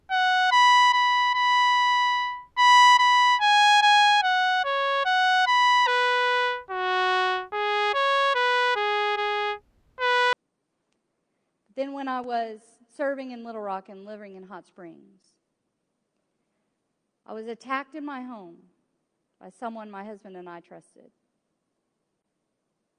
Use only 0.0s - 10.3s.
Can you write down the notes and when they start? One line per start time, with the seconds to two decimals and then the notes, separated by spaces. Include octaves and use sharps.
0.11 F#5
0.51 B5
0.93 B5
1.34 B5
2.58 B5
2.99 B5
3.41 G#5
3.82 G#5
4.23 F#5
4.64 C#5
5.05 F#5
5.47 B5
5.87 B4
6.71 F#4
7.53 G#4
7.94 C#5
8.35 B4
8.76 G#4
9.17 G#4
10.00 B4